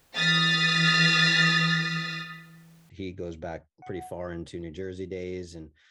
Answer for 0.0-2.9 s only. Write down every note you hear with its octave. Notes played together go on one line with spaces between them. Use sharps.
E3 D#6 F6 A6 B6